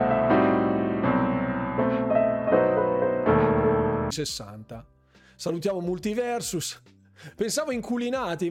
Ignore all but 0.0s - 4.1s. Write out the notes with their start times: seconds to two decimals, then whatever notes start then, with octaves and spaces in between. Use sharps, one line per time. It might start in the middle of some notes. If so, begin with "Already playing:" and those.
Already playing: C2 B2 A3 C5 D#5 E5 F#5
0.11 E5
0.29 A2 G3 C4 D#4 F#4
1.03 C2 B2 F#3 C4
1.78 B2 A3 C4 C5
2.10 D#5
2.15 E5
2.47 D#5
2.51 B2 F#3 B3 D#4 F#4 C5
2.77 B4
3.02 C5
3.26 E1 D#2 D#3 A3 A4
3.63 A4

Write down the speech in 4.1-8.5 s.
60. Salutiamo Multiversus. Pensavo inculinati,